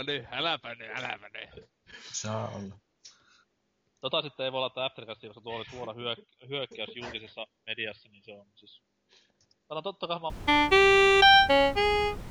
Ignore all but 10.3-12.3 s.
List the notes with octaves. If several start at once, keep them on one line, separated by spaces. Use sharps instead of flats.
D4
G4
G5
C#4
G#4